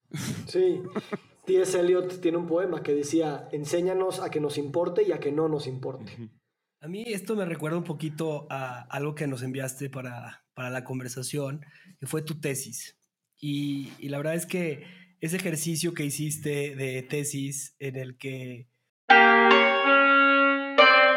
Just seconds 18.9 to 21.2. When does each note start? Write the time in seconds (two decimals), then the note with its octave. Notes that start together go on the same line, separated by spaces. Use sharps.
19.10 A#3 G4
19.51 C#5
19.84 C#4
20.78 C4 D5